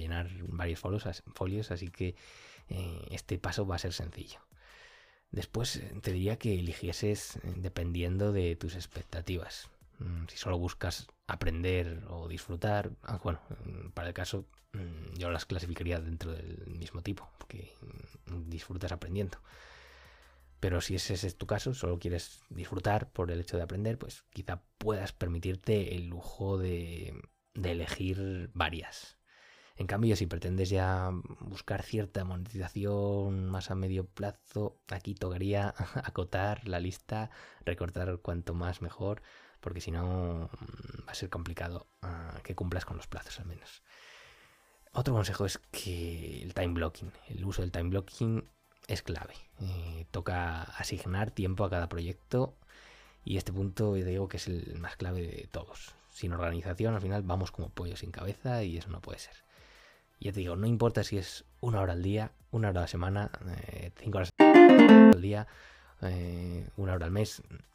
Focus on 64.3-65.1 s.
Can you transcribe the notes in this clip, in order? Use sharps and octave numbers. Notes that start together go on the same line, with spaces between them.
D#4 G4
D4 F4
C4 D#4
A#3 D4
A3 C4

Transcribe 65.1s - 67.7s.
al día, eh, una hora al mes,